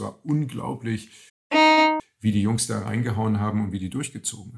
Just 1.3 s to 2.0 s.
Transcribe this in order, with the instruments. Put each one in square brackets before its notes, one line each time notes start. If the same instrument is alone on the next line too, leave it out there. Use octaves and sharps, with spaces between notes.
[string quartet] D#4